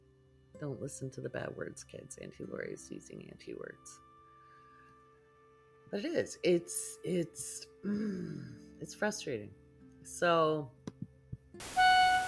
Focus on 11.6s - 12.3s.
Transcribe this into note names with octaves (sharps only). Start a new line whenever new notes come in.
F#5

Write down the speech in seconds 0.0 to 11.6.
Don't listen to the bad words, kids. Auntie Laurie is using anti words but it is. It's it's mm, it's frustrating. So